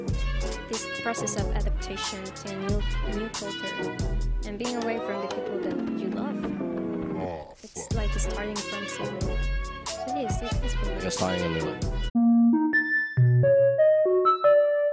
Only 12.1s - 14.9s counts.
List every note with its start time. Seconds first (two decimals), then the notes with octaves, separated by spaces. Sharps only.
12.15 A#3
12.53 D#4
12.73 A6
13.17 B2
13.43 C#5
13.78 D#5
14.06 F#4
14.25 E6
14.44 D5